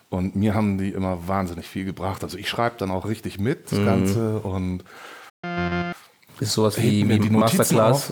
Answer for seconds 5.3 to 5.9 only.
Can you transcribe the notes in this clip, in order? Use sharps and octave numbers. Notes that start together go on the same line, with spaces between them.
F3
F2
F3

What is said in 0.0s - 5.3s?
Und mir haben die immer wahnsinnig viel gebracht. Also ich schreibe dann auch richtig mit, das mhm. Ganze und